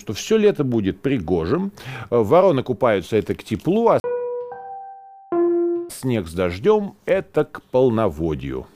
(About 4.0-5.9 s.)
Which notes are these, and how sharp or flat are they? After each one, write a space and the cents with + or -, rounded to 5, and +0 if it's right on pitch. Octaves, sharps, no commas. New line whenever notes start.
B4 -25
G5 -5
F4 -25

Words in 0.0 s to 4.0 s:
что все лето будет пригожим. Вороны купаются это к теплу, а